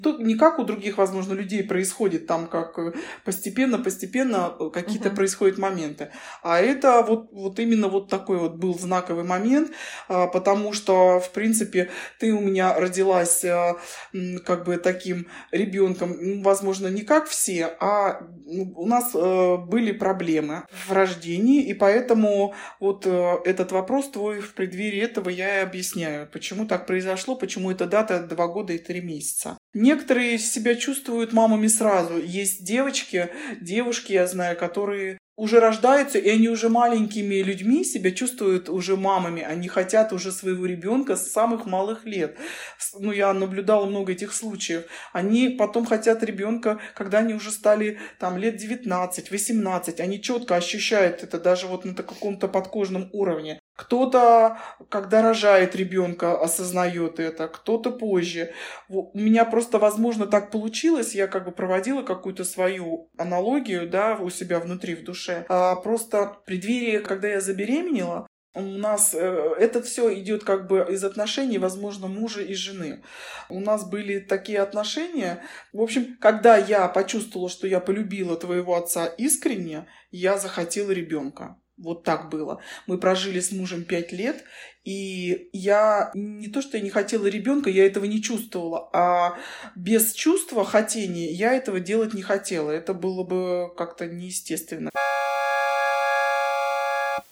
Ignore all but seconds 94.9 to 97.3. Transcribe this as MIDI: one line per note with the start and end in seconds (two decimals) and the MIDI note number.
94.95 97.18 73
94.95 97.18 77
94.95 97.18 80
94.95 97.18 86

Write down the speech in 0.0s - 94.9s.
то, не как у других, возможно, людей происходит, там как э, какие-то uh-huh. происходят моменты. А это вот, вот именно вот такой вот был знаковый момент, потому что, в принципе, ты у меня родилась э, как бы таким ребенком, возможно, не как все, а у нас были проблемы в рождении, и поэтому вот э, этот вопрос твой в преддверии этого я и объясняю, почему так произошло, почему эта дата два года и три месяца. Некоторые себя чувствуют мамами сразу. Есть девочки, девушки, я знаю, которые уже рождаются, и они уже маленькими людьми себя чувствуют уже мамами. Они хотят уже своего ребенка с самых малых лет. Ну, я наблюдала много этих случаев. Они потом хотят ребенка, когда они уже стали там лет 19, 18. Они четко ощущают это даже вот на каком-то подкожном уровне. Кто-то, когда рожает ребенка, осознает это, кто-то позже. У меня просто, возможно, так получилось, я как бы проводила какую-то свою аналогию, да, у себя внутри, в душе. А просто в преддверии, когда я забеременела, у нас э, это все идет как бы из отношений, возможно, мужа и жены. У нас были такие отношения. В общем, когда я почувствовала, что я полюбила твоего отца искренне, я захотела ребенка. Вот так было. Мы прожили с мужем пять лет, и я не то, что я не хотела ребенка, я этого не чувствовала, а без чувства хотения я этого делать не хотела. Это было бы как-то неестественно,